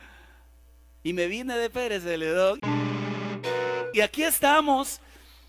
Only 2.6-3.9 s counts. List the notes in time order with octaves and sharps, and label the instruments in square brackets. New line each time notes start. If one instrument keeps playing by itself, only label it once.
[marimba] B2 D4 A5 [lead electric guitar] G3 G#3
[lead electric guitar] F#4 A#4 [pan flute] B4